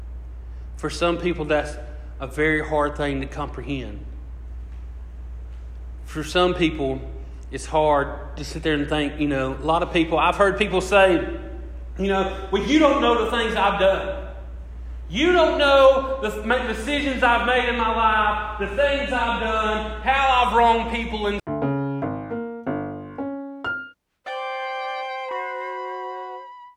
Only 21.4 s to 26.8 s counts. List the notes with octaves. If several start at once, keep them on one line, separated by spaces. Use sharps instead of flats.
D2
C#3
G#1
A#3
G1
C#4
F6
C5 D5 G5
F#4 B5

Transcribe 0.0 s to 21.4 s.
For some people, that's a very hard thing to comprehend. For some people, it's hard to sit there and think, you know, a lot of people, I've heard people say, you know, well, you don't know the things I've done. You don't know the decisions I've made in my life, the things I've done, how I've wronged people and